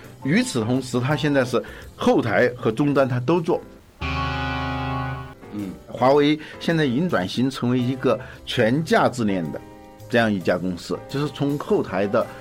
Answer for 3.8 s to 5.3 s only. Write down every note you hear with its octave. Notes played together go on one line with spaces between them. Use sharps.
D#2 C3 G#3 C#4 F#4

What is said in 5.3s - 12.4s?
嗯，华为现在已经转型成为一个全价值链的这样一家公司，就是从后台的